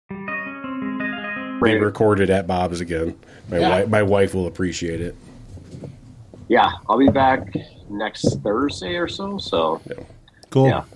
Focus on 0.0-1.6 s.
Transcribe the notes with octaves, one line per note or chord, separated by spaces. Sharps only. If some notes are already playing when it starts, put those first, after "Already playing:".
G3
C#4 D#5
C#4
C4
G#3
G#3 D#5
F5
G#3
D#5
C4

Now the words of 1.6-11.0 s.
be recorded at Bob's again. My Yeah. wife, my wife will appreciate it. yeah, I'll be back next Thursday or so. So Cool. yeah,